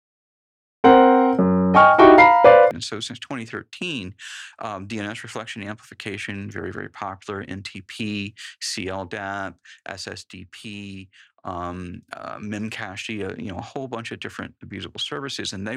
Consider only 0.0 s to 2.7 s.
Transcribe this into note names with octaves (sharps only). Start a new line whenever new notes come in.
C4 A#4 C5 F#5
F#2
D#5 G5 G#5 C#6 F6
D#4 E4 F#4 G4 G5 C#6
F5 A#5 B5 C7
B4 C5 D5 F5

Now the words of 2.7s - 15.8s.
And so since 2013, um, DNS reflection amplification, very, very popular, NTP, CLDAP, SSDP, um, uh, Memcache, uh, you know, a whole bunch of different abusable services, and they